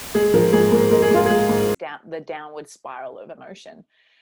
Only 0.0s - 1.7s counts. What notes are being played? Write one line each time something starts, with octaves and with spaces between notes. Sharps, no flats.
G#3 G#4
F3 A#4
G#2 G#4
G#2 A#4
G#3 A#4
G#4
G#2 F4
G#3 G#4
G#2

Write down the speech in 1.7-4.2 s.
down the downward spiral of emotion.